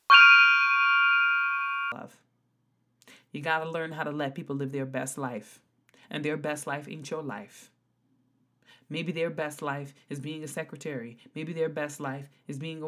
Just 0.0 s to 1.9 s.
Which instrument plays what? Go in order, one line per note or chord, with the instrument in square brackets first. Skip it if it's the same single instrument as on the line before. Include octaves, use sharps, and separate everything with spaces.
[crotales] C#6 F6 G6 D7 D#7 F7